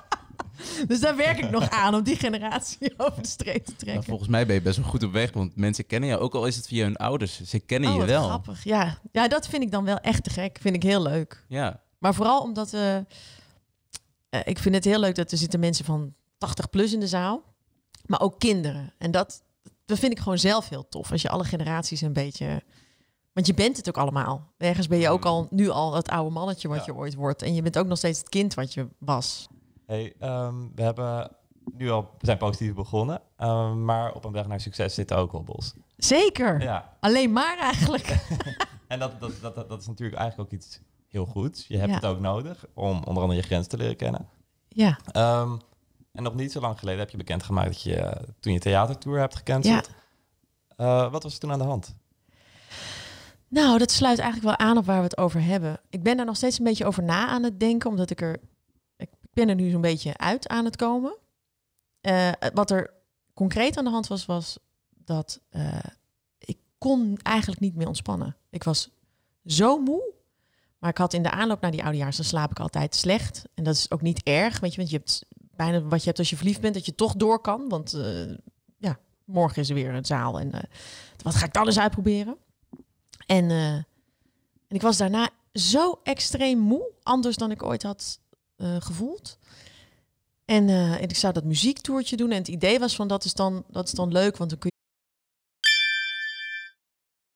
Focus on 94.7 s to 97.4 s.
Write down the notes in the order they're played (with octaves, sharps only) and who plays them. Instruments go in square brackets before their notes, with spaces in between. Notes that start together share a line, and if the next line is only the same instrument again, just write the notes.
[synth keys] G6 A6 D7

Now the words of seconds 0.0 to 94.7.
dus daar werk ik nog aan om die generatie over de streep te Nou, trekken. volgens mij ben je best wel goed op weg, want mensen kennen jou, ook al is het via hun ouders. Ze kennen Oh, je wat wel. grappig. Ja. ja, dat vind ik dan wel echt te gek. Vind ik heel leuk. Ja, Maar vooral omdat eh, eh, ik vind het heel leuk dat er zitten mensen van 80 plus in de zaal, maar ook kinderen. En dat, dat vind ik gewoon zelf heel tof. Als je alle generaties een beetje, want je bent het ook allemaal. Ergens ben je ook al nu al het oude mannetje wat Ja. je ooit wordt, en je bent ook nog steeds het kind wat je was. Hey, ehm, we hebben nu al we zijn positief begonnen, ehm, maar op een weg naar succes zitten ook hobbels. Zeker. Ja, Alleen maar eigenlijk. en dat, dat, dat, dat, is natuurlijk eigenlijk ook iets heel goeds. Je hebt Ja. het ook nodig om onder andere je grens te leren kennen. ja. Ehm, en nog niet zo lang geleden heb je bekendgemaakt dat je eh, toen je theatertour hebt gecanceld. Eh, wat was er toen aan de hand? Nou, dat sluit eigenlijk wel aan op waar we het over hebben. Ik ben daar nog steeds een beetje over na aan het denken, omdat ik er. Ik ben er nu zo'n beetje uit aan het komen. Eh, wat er concreet aan de hand was, was dat ik kon eigenlijk niet meer ontspannen. Ik was zo moe. Maar ik had in de aanloop naar die oudejaars, dan slaap ik altijd slecht. En dat is ook niet erg, weet je, want je hebt bijna wat je hebt als je verliefd bent, dat je toch door kan. Want eh, ja, morgen is er weer een zaal en eh, wat ga ik dan eens uitproberen? En, eh, en ik was daarna zo extreem moe, anders dan ik ooit had gevoeld. En, en ik zou dat muziektoertje doen. En het idee was van dat is, dan, dat is dan leuk, want dan kun